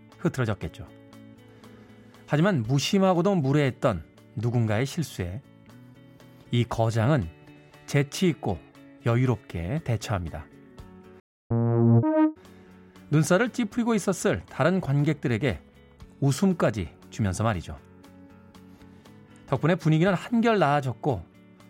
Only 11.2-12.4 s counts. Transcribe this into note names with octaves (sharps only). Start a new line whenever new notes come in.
A#2
D#4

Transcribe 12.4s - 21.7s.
눈살을 찌푸리고 있었을 다른 관객들에게 웃음까지 주면서 말이죠. 덕분에 분위기는 한결 나아졌고